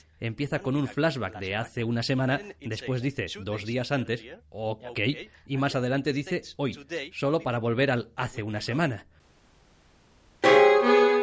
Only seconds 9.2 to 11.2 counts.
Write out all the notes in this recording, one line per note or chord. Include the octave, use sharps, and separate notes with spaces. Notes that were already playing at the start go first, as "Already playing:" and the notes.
G4 G#4 C5 C#5
B3 G#4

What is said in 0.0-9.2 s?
empieza con un flashback de hace una semana, después dice dos días antes, ok, y más adelante dice hoy, solo para volver al hace una semana.